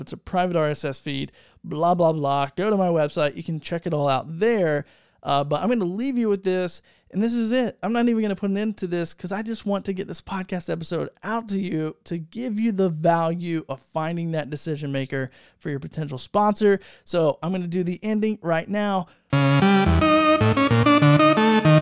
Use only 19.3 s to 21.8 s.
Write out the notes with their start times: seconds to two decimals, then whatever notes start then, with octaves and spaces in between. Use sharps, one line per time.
19.33 C#3
19.62 G3
19.86 E2
20.01 D#4
20.41 A2
20.57 C#4
20.71 A#2
20.86 D4
21.02 D3
21.19 D#4
21.37 A3
21.65 D#3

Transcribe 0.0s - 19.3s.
It's a private RSS feed, blah, blah, blah. Go to my website. You can check it all out there. Uh, but I'm going to leave you with this, and this is it. I'm not even going to put an end to this because I just want to get this podcast episode out to you to give you the value of finding that decision maker for your potential sponsor. So I'm going to do the ending right now.